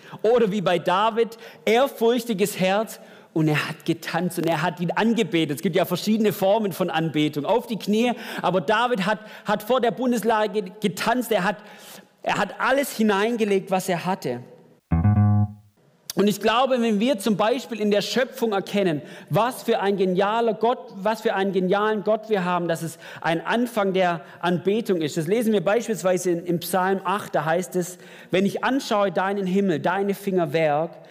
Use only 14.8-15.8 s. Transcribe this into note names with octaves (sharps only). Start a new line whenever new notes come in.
E2
G#2
G#2